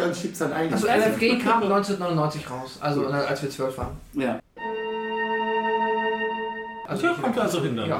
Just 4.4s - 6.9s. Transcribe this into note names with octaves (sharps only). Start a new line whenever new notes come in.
A3 A#5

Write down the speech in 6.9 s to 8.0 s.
Also Ja, kommt also hin dann. Ja.